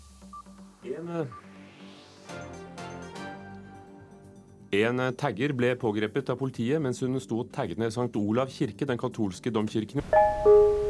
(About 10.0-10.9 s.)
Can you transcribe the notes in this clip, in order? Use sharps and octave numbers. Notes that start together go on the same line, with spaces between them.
D#5 G#5
G#4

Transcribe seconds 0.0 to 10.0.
En eh, En tagger ble pågrepet av politiet mens hun sto og tagget ned St. Olav kirke, den katolske domkirken